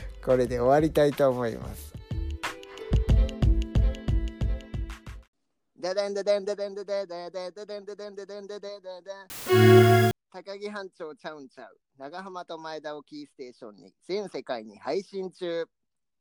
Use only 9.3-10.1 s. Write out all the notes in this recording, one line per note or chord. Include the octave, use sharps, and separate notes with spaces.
A2 F#4 F5 G#6